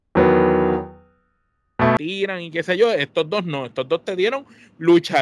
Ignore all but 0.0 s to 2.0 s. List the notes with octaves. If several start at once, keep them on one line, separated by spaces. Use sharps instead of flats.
E2 D#3 F#3 B3
B2 A3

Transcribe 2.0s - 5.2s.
tiran y qué sé yo. Estos dos no, estos dos te dieron lucha